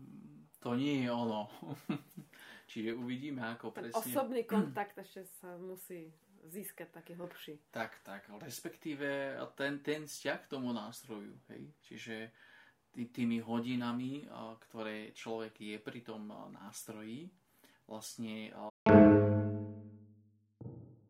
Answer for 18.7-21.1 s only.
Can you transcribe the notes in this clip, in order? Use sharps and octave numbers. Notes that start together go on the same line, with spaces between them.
G#2 A3